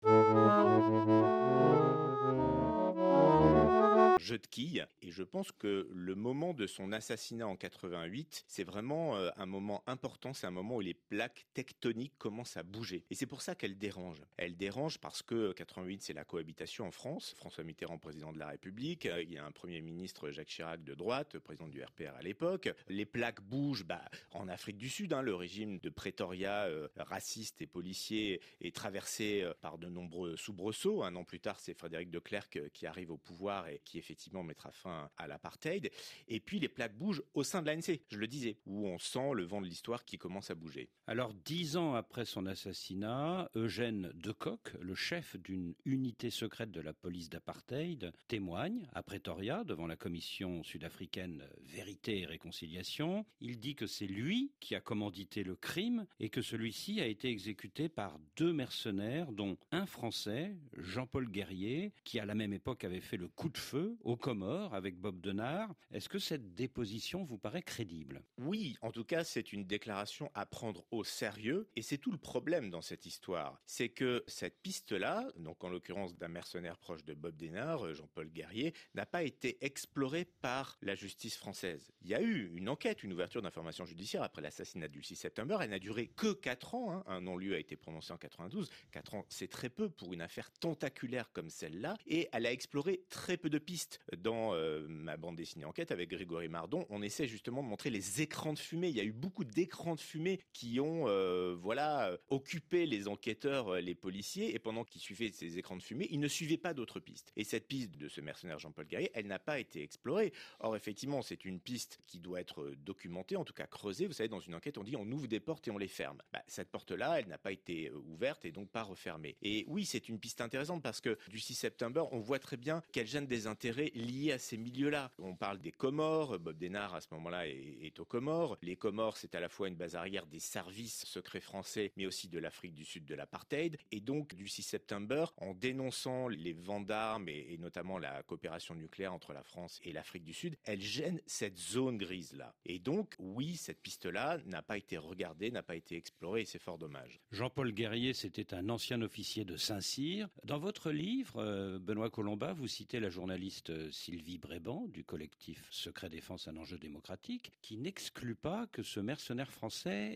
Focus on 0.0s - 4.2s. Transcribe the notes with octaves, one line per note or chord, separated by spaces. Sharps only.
A2 A4
A2
G#4
G#3
E4
A2 F#4
E4
A2
E4
A2 E4
A3 F#4
C3
D#3
A4
C3 G#4
C3
C3
D#2 D#4
A3
F#3
F#3 E4
D#3 C#4
D#4
D#2 E4
A3 F#4
F#4
A3
G#4
A3
F#4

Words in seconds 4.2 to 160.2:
jeu de quilles. Et je pense que le moment de son assassinat en 88, c'est vraiment un moment important. C'est un moment où les plaques tectoniques commencent à bouger. Et c'est pour ça qu'elle dérange. Elle dérange parce que 88, c'est la cohabitation en France. François Mitterrand, président de la République. Il y a un Premier ministre Jacques Chirac de droite, président du RPR à l'époque. Les plaques bougent bah, en Afrique du Sud. Hein, le régime de Pretoria, euh, raciste et policier, est traversé euh, par de nombreux soubresauts. Un an plus tard, c'est Frédéric de Klerk euh, qui arrive au pouvoir et qui effectivement mettra fin à l'apartheid. Et puis les plaques bougent au sein de l'ANC, je le disais, où on sent le vent de l'histoire qui commence à bouger. Alors dix ans après son assassinat, Eugène Decoq, le chef d'une unité secrète de la police d'apartheid, témoigne à Pretoria devant la commission sud-africaine Vérité et Réconciliation. Il dit que c'est lui qui a commandité le crime et que celui-ci a été exécuté par deux mercenaires, dont un Français, Jean-Paul Guerrier, qui à la même époque avait fait le coup de feu aux Comores avec Bob Denard. Est-ce que cette déposition vous paraît crédible? Oui, en tout cas, c'est une déclaration à prendre au sérieux et c'est tout le problème dans cette histoire. C'est que cette piste-là, donc en l'occurrence d'un mercenaire proche de Bob Denard, Jean-Paul Guerrier, n'a pas été été exploré par la justice française. Il y a eu une enquête, une ouverture d'information judiciaire après l'assassinat du 6 septembre. Elle n'a duré que 4 ans. Hein. Un non-lieu a été prononcé en 92. 4 ans, c'est très peu pour une affaire tentaculaire comme celle-là. Et elle a exploré très peu de pistes. Dans euh, ma bande dessinée enquête avec Grégory Mardon, on essaie justement de montrer les écrans de fumée. Il y a eu beaucoup d'écrans de fumée qui ont, euh, voilà, occupé les enquêteurs, euh, les policiers. Et pendant qu'ils suivaient ces écrans de fumée, ils ne suivaient pas d'autres pistes. Et cette piste de ce mercenaire Jean-Paul Guerrier, elle n'a pas été explorée. Or, effectivement, c'est une piste qui doit être documentée, en tout cas creusée. Vous savez, dans une enquête, on dit on ouvre des portes et on les ferme. Bah, cette porte-là, elle n'a pas été euh, ouverte et donc pas refermée. Et oui, c'est une piste intéressante parce que du 6 septembre, on voit très bien qu'elle gêne des intérêts liés à ces milieux-là. On parle des Comores. Bob Denard, à ce moment-là, est, aux Comores. Les Comores, c'est à la fois une base arrière des services secrets français, mais aussi de l'Afrique du Sud de l'apartheid. Et donc, du 6 septembre, en dénonçant les ventes d'armes et, et notamment la coopération nucléaire entre la France et l'Afrique du Sud, elle gêne cette zone grise-là. Et donc, oui, cette piste-là n'a pas été regardée, n'a pas été explorée, et c'est fort dommage. Jean-Paul Guerrier, c'était un ancien officier de Saint-Cyr. Dans votre livre, euh, Benoît Colomba, vous citez la journaliste euh, Sylvie Bréban du collectif Secret Défense, un enjeu démocratique, qui n'exclut pas que ce mercenaire français